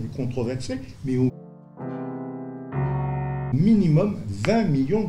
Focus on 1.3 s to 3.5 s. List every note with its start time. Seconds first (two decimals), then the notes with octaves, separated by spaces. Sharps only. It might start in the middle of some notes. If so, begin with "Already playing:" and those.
Already playing: D3 F3 A3
1.77 C3 E3 G#3 B3
2.72 C#2 B2 F#3